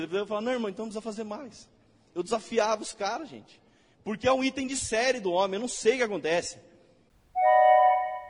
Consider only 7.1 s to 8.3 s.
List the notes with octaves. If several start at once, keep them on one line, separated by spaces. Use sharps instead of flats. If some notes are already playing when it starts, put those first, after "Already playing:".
D5 D#5 F#5 B5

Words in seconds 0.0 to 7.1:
Eu falava, não, irmão, então precisa fazer mais. Eu desafiava os caras, gente. Porque é um item de série do homem, eu não sei o que acontece.